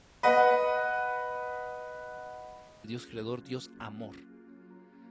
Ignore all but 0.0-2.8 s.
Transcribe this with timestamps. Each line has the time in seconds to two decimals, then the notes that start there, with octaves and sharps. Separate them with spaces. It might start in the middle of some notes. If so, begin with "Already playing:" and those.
0.23 B4 D#5 F#5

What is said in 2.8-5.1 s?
Dios Creador, Dios Amor.